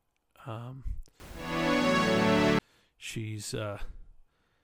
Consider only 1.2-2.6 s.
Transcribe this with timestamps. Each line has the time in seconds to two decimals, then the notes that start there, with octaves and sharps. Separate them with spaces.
1.33 E3 B3 D4 C#5
1.71 A2 F#3 A3
2.10 D3 F#3 A3 D4 E5